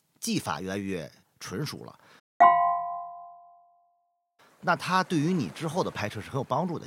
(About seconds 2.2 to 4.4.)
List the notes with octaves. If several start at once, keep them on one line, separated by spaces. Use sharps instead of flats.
F5 G5 B5 C6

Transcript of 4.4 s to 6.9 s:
那它对于你之后的拍摄是很有帮助的。